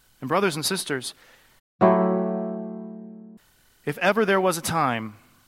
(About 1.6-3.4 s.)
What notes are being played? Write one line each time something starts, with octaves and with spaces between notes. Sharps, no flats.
F#3 A3 E4 G4